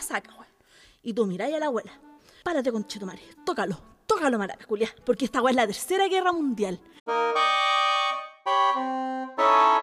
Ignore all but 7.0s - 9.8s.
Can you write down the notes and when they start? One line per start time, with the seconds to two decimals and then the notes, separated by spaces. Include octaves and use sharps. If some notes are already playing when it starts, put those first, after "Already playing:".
7.08 A#3 D#4 A#4
7.35 D5 D#5 G5 C#6 D6
8.46 G4 C#5 G5 B5
8.75 C4
9.38 C#4 D#4 E4 A4 C#5 A5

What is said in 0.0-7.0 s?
saca, weón. Y tú miráis a la abuela. Párate con Chetumare, tócalo, tócalo, maraca, porque esta weá es la tercera guerra mundial.